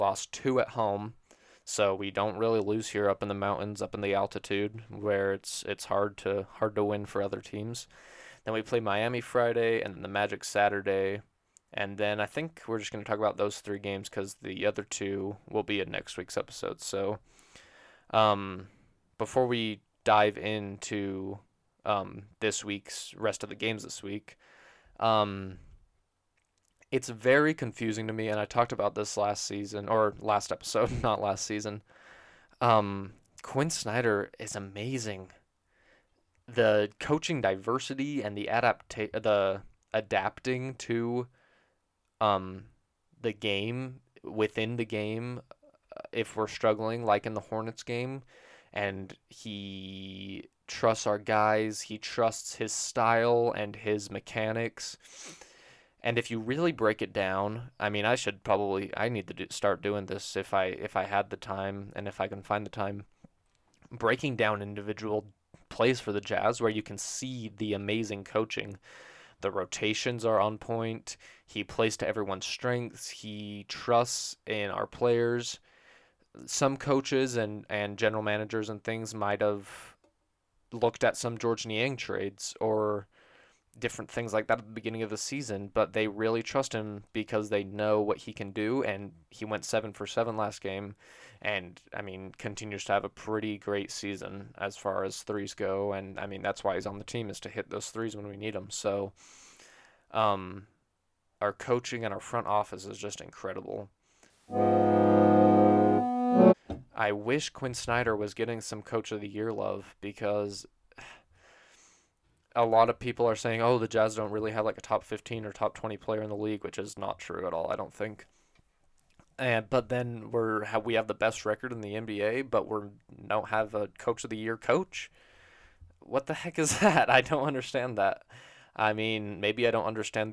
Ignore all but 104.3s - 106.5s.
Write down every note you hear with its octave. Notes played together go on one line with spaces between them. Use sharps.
G#2 F3 G#3 B3
A#2 F#3 A3